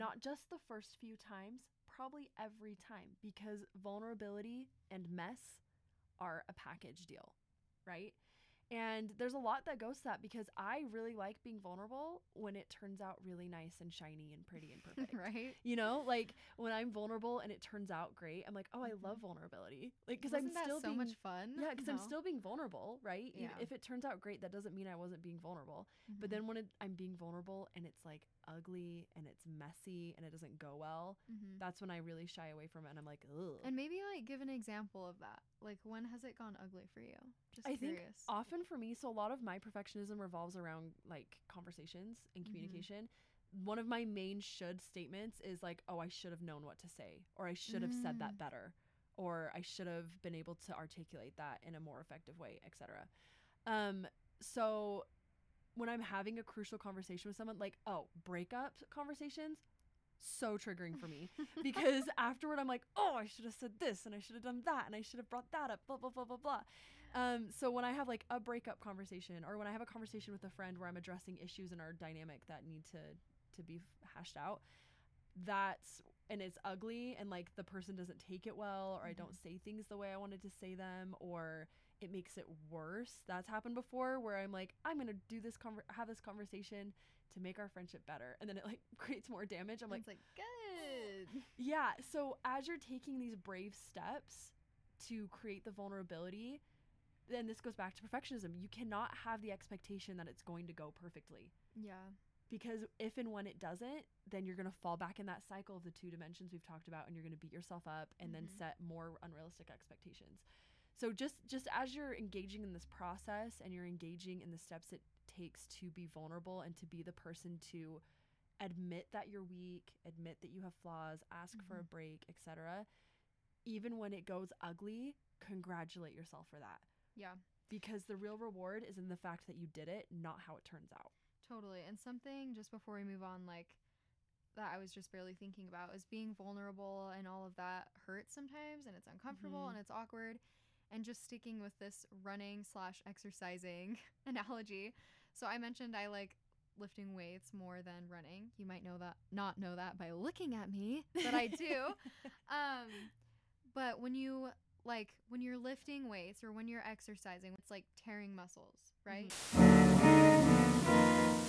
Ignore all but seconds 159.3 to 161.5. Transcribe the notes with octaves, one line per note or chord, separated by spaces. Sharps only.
D#2 D3 F#3
D3 G#3 D#4
D#2 D3 F3 B3
F2 D#3 A#3 F4 B4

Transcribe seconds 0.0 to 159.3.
not just the first few times, probably every time because vulnerability and mess are a package deal, right? And there's a lot that goes to that because I really like being vulnerable when it turns out really nice and shiny and pretty and perfect. right? You know, like when I'm vulnerable and it turns out great, I'm like, oh, I love vulnerability. Like, because I'm still so being, much fun. yeah, because I'm still being vulnerable, right? Even Yeah. If it turns out great, that doesn't mean I wasn't being vulnerable. But Mhm. then when it, I'm being vulnerable and it's like ugly and it's messy and it doesn't go well, Mhm. that's when I really shy away from it and I'm like, ugh. And maybe like give an example of that. Like when has it gone ugly for you? Just I think curious. often for me, so a lot of my perfectionism revolves around like conversations and Mhm. communication. One of my main should statements is like, oh, I should have known what to say, or I should have said that Mm. better, or I should have been able to articulate that in a more effective way, etc. Um, so when I'm having a crucial conversation with someone, like, oh, breakup conversations, so triggering for me because afterward I'm like, oh, I should have said this and I should have done that and I should have brought that up, blah blah blah blah blah. Um, so when I have like a breakup conversation or when I have a conversation with a friend where I'm addressing issues in our dynamic that need to to be hashed out, that's and it's ugly and like the person doesn't take it well or I don't say things the way I wanted to say them or it makes it worse. That's happened before where I'm like, I'm gonna do this conver- have this conversation to make our friendship better, and then it like creates more damage. I'm like, it's like good. yeah. So as you're taking these brave steps to create the vulnerability, then this goes back to perfectionism. You cannot have the expectation that it's going to go perfectly. Yeah. Because if and when it doesn't, then you're going to fall back in that cycle of the two dimensions we've talked about and you're going to beat yourself up and then Mhm. set more unrealistic expectations. So just just as you're engaging in this process and you're engaging in the steps it takes to be vulnerable and to be the person to admit that you're weak, admit that you have flaws, ask for a break, etc. Even when it goes ugly, congratulate yourself for that Yeah. because the real reward is in the fact that you did it, not how it turns out. Totally. And something just before we move on, like that I was just barely thinking about is being vulnerable and all of that hurts sometimes and it's uncomfortable Mhm. and it's awkward. And just sticking with this running slash exercising analogy. So I mentioned I like lifting weights more than running. You might know that not know that by looking at me, but I do. um but when you like when you're lifting weights or when you're exercising, it's like tearing muscles, right?